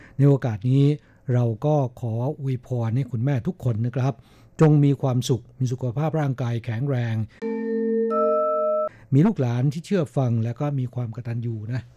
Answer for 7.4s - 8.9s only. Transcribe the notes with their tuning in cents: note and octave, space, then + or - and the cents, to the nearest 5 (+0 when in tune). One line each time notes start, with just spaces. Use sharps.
A3 +0 C4 +25 A#4 -45
D#5 -10 E6 +0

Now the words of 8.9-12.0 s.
มีลูกหลานที่เชื่อฟังและก็มีความกตัญญูนะ